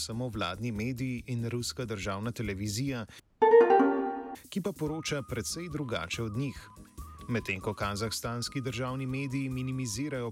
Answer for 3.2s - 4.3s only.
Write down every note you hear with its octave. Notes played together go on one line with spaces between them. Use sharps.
A4
A#4
F4
G4
C#4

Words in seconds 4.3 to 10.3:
ki pa poroča precej drugače od njih. Medtem ko kazahstanski državni mediji minimizirajo